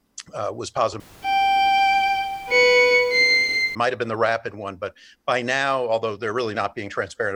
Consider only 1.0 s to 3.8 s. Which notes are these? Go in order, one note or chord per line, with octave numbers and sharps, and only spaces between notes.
G5
B4 C#7
C7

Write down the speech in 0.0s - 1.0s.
uh, was positive.